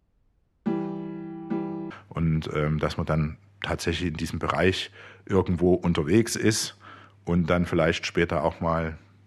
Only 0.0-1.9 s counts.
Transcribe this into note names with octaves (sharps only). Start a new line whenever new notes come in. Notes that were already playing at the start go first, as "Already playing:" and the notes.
E3 G3
E3 G3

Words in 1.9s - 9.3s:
und ähm, dass man dann tatsächlich in diesem Bereich irgendwo unterwegs ist und dann vielleicht später auch mal